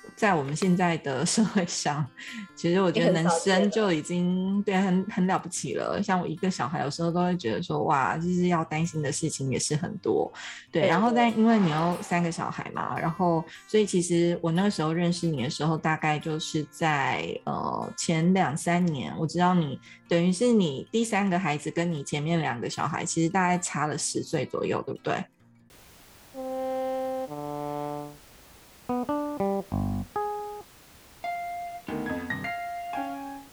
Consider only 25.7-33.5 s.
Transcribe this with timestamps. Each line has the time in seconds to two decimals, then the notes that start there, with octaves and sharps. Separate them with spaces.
26.36 C4
27.28 D3
28.89 B3
29.09 D4
29.40 G3
29.72 G1
30.16 G#4
31.24 F5
31.88 D2 D#3 B3
32.06 F2 G#6
32.30 G2 C3 D#3 A#6
32.44 F5 C7
32.93 C#4 G5 G#5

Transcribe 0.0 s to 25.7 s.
在我们现在的社会上，其实我觉得能生就已经对很很了不起了。像我一个小孩，有时候都会觉得说，哇，就是要担心的事情也是很多。对，然后但因为你有三个小孩嘛，然后所以其实我那个时候认识你的时候，大概就是在呃前两三年，我知道你等于是你第三个孩子跟你前面两个小孩，其实大概差了十岁左右，对不对？